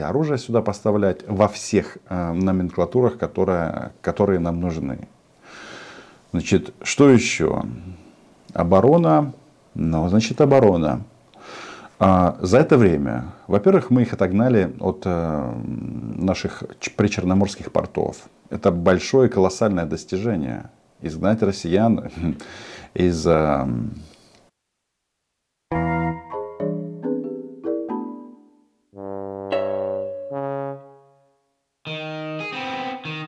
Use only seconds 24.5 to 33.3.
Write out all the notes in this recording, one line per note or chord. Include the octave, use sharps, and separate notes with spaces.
E2 E3 F5 A#5
G#4 C5 D#5 A5 B5 C#6
E3 G3 D4 G#4 C#5 D5
B3 C4 D4 G#4 B4
G4
E4 G#4 A#4 D5
A3 B3 D4 F#4 A5 B5
G2
C#5 E5
C#3
D#3
G#4
B3 C4
D#3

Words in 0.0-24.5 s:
оружие сюда поставлять во всех э, номенклатурах, которые, которые нам нужны. Значит, что еще? Оборона. Ну, значит, оборона. А за это время, во-первых, мы их отогнали от э, наших причерноморских портов. Это большое колоссальное достижение. Изгнать россиян из э,